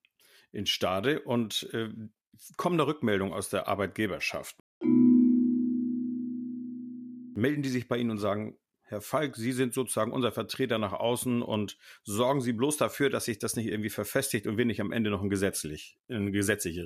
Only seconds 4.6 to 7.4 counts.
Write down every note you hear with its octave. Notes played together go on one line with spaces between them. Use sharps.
C3 A3 B3 D#4 F4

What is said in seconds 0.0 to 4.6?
in Stade und äh, kommen da Rückmeldungen aus der Arbeitgeberschaft.